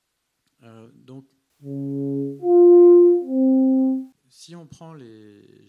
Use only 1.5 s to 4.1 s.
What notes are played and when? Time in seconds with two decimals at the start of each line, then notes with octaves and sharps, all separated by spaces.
1.62 C#3
2.43 F4
3.24 C4